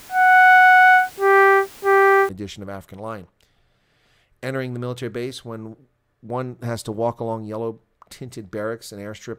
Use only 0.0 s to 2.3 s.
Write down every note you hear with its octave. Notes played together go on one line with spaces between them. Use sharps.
F#5
G4
G4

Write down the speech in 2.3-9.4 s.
edition of African Lion. Entering the military base when one has to walk along yellow tinted barracks and airstrip